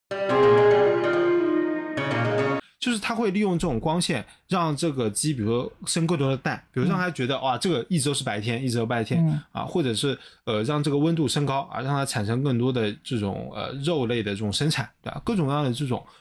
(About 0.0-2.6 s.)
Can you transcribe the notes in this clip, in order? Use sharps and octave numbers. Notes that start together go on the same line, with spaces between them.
G3
C3 C4 G#4
A#2 A#3
G#3
G3
F4
D#3
F3
D#4
C#3 C#4
A#2 A#3
G#3
C#3 C#4